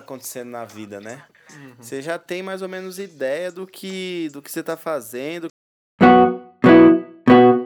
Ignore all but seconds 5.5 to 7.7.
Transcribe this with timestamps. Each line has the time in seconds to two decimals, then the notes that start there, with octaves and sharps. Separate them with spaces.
6.01 F#2 F#3 B3 F#4
6.64 B2 F#3 B3 E4
7.28 B2 B3 F#4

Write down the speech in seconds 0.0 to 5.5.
acontecendo na vida, né? Você já tem mais ou menos ideia do que, do que você tá fazendo, o